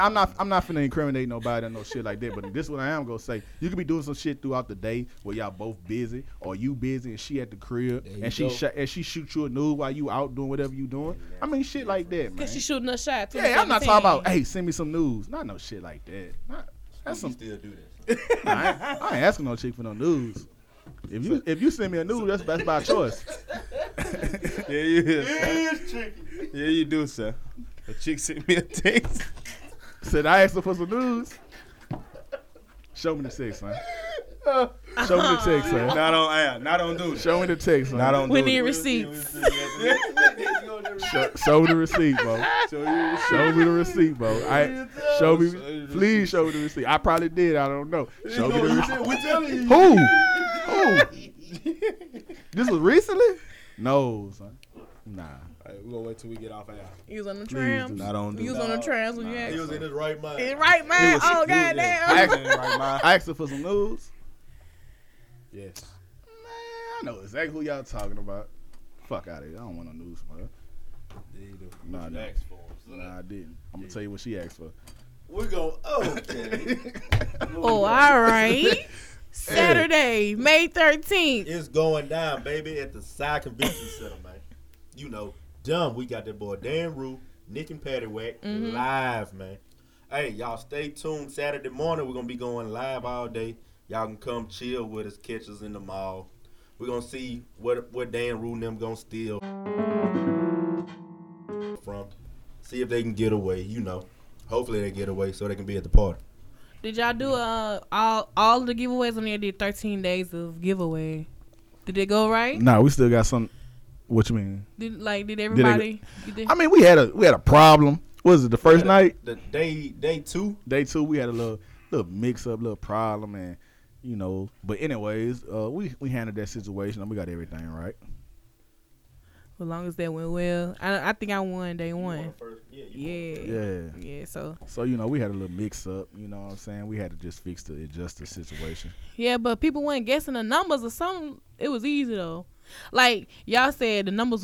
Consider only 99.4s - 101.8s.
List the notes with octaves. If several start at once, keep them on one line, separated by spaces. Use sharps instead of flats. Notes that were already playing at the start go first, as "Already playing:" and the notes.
Already playing: G3
G#3
A3
G#3
G3
F#3
E3
E3
F3
G#3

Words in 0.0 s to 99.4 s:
I'm not, I'm not finna incriminate nobody or no shit like that. But this is what I am gonna say. You could be doing some shit throughout the day where y'all both busy, or you busy and she at the crib, you and she go. sh- and she shoot you a nude while you out doing whatever you doing. I mean, shit like that, man. Cause she shooting a shot. Yeah, I'm not talking about. Hey, send me some news. Not no shit like that. Not, that's some. still do that. son. I ain't, I ain't asking no chick for no news. If you if you send me a nude, that's that's by choice. Yeah, you is. son. Yeah, you do, sir. A chick sent me a text. Said I asked her for some news. Show me the text, man. Show me the uh-huh. text, man. Not on air. Not on dude. Show me the text, man. Not on We dude. need receipts. Show, show me the receipt, bro. Show me the receipt, bro. I show me. Please show me the receipt. I probably did. I don't know. Show me the receipt. We telling you. Who? Who? this was recently? No, son. Nah. Alright, we gonna wait till we get off air. You was on the Please trams. Not on You dude. was on the trams when you asked. He was in his right mind. Eh, Right, man. was- oh he was- goddamn. I asked, Right, man. I asked her for some news. Yes. Man, I know exactly who y'all talking about. Fuck out of here. I don't want no news, man. Nah, nah. Asked for him, son. Nah, I didn't. I'm gonna tell you what she asked for. We're going. Okay. Oh, all right. Saturday, May 13th. It's going down, baby, at the Side Convention Center, man. You know, dumb. We got that boy Dan Rue, Nick and Patty Wack Mm-hmm. live, man. Hey, y'all stay tuned. Saturday morning, we're gonna be going live all day. Y'all can come chill with us, catch us in the mall. We're gonna see what what Dan Rue and them gonna steal